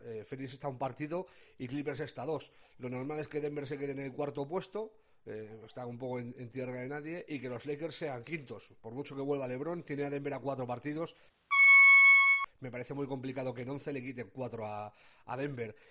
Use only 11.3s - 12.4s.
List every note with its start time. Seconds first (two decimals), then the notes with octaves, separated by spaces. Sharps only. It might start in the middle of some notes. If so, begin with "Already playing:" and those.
11.52 C#6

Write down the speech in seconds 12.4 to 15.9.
Me parece muy complicado que en once le quiten cuatro a, a Denver.